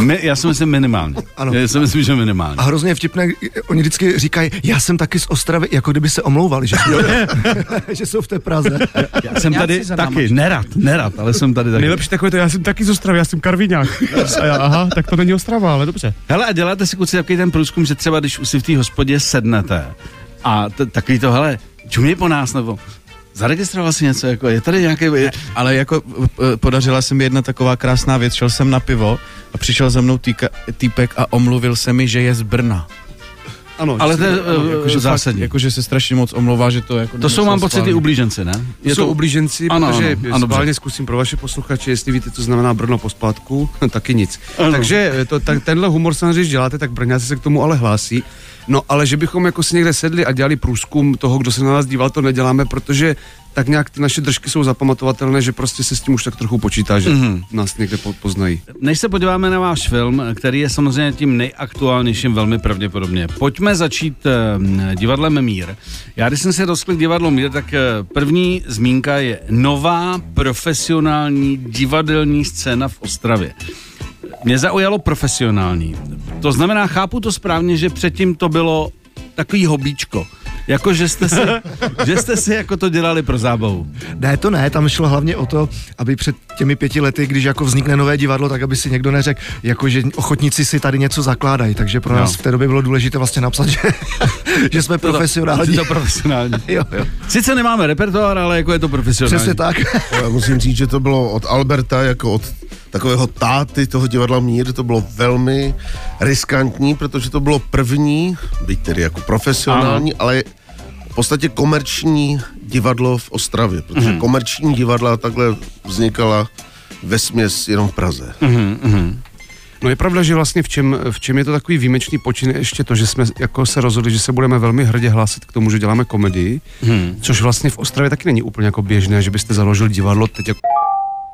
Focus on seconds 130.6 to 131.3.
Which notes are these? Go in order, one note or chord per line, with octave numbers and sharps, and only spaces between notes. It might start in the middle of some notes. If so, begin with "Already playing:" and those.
F5
G#5
D6
G5